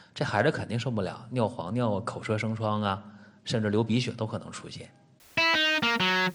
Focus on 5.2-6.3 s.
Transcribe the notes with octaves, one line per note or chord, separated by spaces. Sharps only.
E4
D#4
A#3
F#3